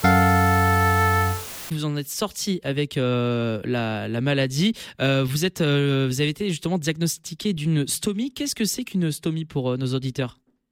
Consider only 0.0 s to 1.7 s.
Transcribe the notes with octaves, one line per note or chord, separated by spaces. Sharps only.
F#2 A4 F5 F#5